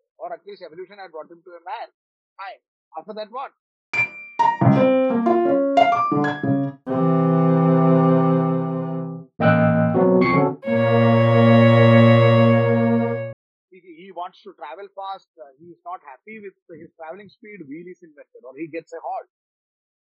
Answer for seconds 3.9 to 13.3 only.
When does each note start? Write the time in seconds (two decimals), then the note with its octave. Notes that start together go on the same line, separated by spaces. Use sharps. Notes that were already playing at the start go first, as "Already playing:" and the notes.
3.93 D7
4.39 A#5
4.61 C#2
4.76 C4
5.10 A#3
5.26 F4
5.45 C#4
5.77 F5
5.92 D6
6.11 D3
6.24 G#6
6.43 C#3
6.87 C3 E3
9.39 A1 A#3 D#5 G5 E6 F#6
9.94 F#3 B3 C4 F#4
10.20 C2 F3 C4 C#6 C7 C#7
10.32 D3 C4 C#4 F#4 A4
10.67 A#2 A#3 C#5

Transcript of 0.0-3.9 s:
or at least evolution had brought him to a man. Fine. After that, what?